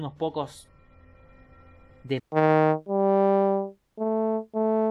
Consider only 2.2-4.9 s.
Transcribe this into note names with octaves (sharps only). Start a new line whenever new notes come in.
D#3
G3
A3
A3